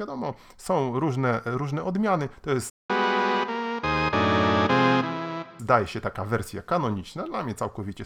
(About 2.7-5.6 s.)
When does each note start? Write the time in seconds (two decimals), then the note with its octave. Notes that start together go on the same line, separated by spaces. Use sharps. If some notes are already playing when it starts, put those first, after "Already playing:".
2.90 G3 G#3 B3 F#4
3.48 A#3
3.83 D#2 G#4 C5 D#6
4.13 F#2 A2 D4 D#4 G#5
4.69 C3 F3 G#3 C4 G#4
5.03 E3